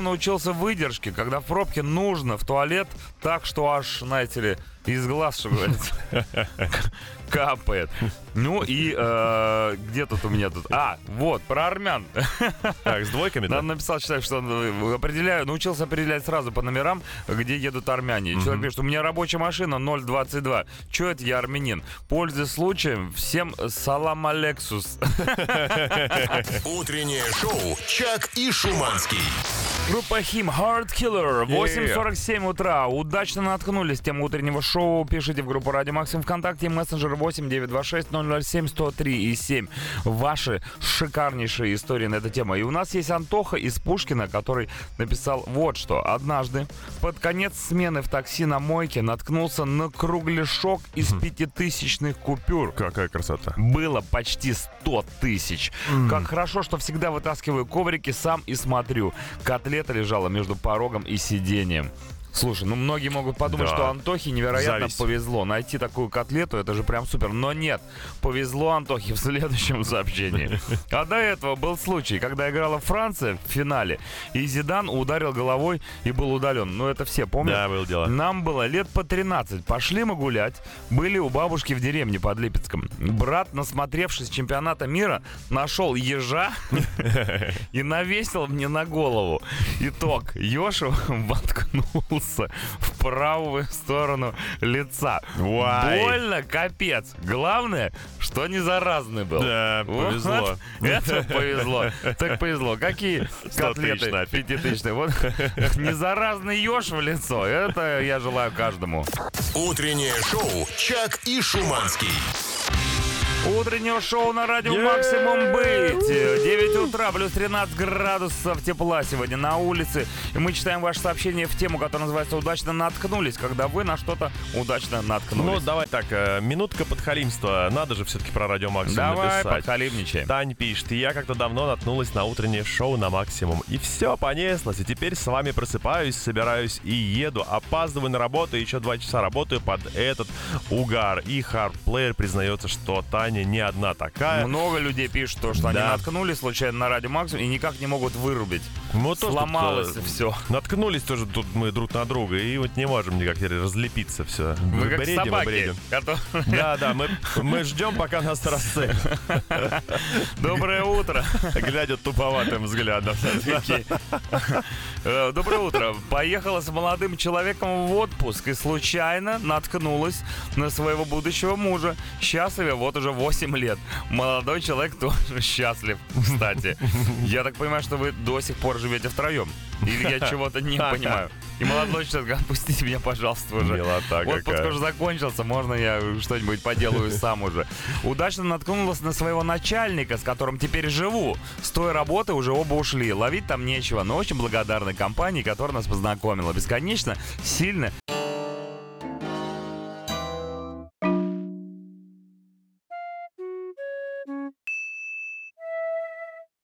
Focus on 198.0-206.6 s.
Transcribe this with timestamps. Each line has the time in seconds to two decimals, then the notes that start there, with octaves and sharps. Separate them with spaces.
198.09 D3 D#3 G3 D4
199.01 D#2 C4 E4 A5
199.21 G#2 D#3 G#3 C4 F#4
200.08 D#2 E3 C4 B4 E5 G5 D6
201.02 F#3 D4 F4
202.91 F5
203.38 F#4
203.77 C#5
204.27 C#4
204.67 E7
205.58 E5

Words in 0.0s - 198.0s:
научился выдержке, когда в пробке нужно в туалет так, что аж, знаете ли, из глаз, что говорится, капает. Ну и э, где тут у меня тут? А, вот, про армян. Так, с двойками, да? Нам написал человек, что он э, определяю, научился определять сразу по номерам, где едут армяне. И Человек пишет, у меня рабочая машина 022. Че это я армянин? Пользуясь случаем, всем салам алексус. Утреннее шоу «Чак и Шуманский». Группа Хим Hard Killer 8.47 утра. Удачно наткнулись. Тему утреннего шоу пишите в группу Радио Максим ВКонтакте. Мессенджер 8926 007 103 и 7. Ваши шикарнейшие истории на эту тему. И у нас есть Антоха из Пушкина, который написал вот что. Однажды под конец смены в такси на мойке наткнулся на кругляшок из пятитысячных купюр. Какая красота. Было почти 100 тысяч. Как хорошо, что всегда вытаскиваю коврики сам и смотрю. Котлета лежала между порогом и сиденьем. Слушай, ну многие могут подумать, Да. что Антохе невероятно Зависть. повезло. Найти такую котлету, это же прям супер. Но нет, повезло Антохе в следующем сообщении. А до этого был случай, когда играла Франция в финале, и Зидан ударил головой и был удален. Ну это все помнят? Да, было дело. Нам было лет по 13. Пошли мы гулять. Были у бабушки в деревне под Липецком. Брат, насмотревшись чемпионата мира, нашел ежа и навесил мне на голову. Итог. Еж воткнулся в правую сторону лица. Вай. Больно, капец. Главное, что не заразный был. Да, Вот повезло. Это повезло. Так повезло. Какие котлеты пятитысячные? Вот незаразный еж в лицо. Это я желаю каждому. Утреннее шоу «Чак и Шуманский». Утреннее шоу на радио! «Максимум быть». 9 утра, плюс 13 градусов тепла сегодня на улице. И мы читаем ваше сообщение в тему, которая называется «Удачно наткнулись», когда вы на что-то удачно Ну, наткнулись. давай так, э, минутка подхалимства. Надо же все-таки про радио максимум Давай, написать. подхалимничаем. Тань пишет, я как-то давно наткнулась на утреннее шоу на максимум. И все, понеслось. И теперь с вами просыпаюсь, собираюсь и еду. Опаздываю на работу, еще два часа работаю под этот угар. И хардплеер признается, что Таня не одна такая. Много людей пишут, то, что они Да. наткнулись случайно на радио «Максимум» и никак не могут вырубить. Мы тоже тут, Сломалось э, все. Наткнулись тоже тут мы друг на друга, и вот не можем никак разлепиться все. Мы как собаки. которые- Да, да, мы, мы ждем, пока нас расцепят, Доброе утро. глядя туповатым взглядом. Э, Доброе утро. Поехала с молодым человеком в отпуск и случайно наткнулась на своего будущего мужа. Счастливе вот уже 8 лет. Молодой человек тоже счастлив, кстати. Я так понимаю, что вы до сих пор живете втроем. Или я чего-то не понимаю. И молодой человек, отпустите меня, пожалуйста, уже. Милота Отпуск какая. уже закончился, можно я что-нибудь поделаю сам уже. Удачно наткнулась на своего начальника, с которым теперь живу. С той работы уже оба ушли. Ловить там нечего, но очень благодарны компании, которая нас познакомила. Бесконечно сильно